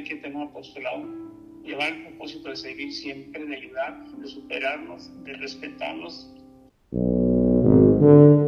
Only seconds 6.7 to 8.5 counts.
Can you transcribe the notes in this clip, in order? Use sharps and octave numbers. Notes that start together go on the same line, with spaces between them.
B1
G#1
D3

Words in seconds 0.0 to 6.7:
que tener un apostolado, llevar el propósito de seguir siempre, de ayudar, de superarnos, de respetarnos,